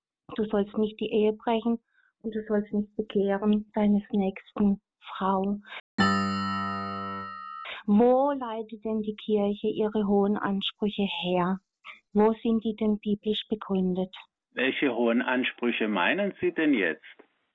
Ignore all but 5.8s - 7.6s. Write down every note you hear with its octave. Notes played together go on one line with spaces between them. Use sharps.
G2 D#6 E6 A6 A#6